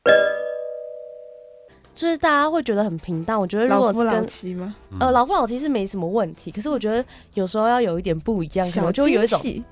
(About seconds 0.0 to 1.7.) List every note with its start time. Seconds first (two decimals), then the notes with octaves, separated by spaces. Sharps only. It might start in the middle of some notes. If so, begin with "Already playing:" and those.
0.06 B4 D5 D#5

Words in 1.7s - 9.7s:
就是大家会觉得很平淡。我觉得如果跟老夫老妻吗？呃，老夫老妻是没什么问题，可是我觉得有时候要有一点不一样，可能就会有一种。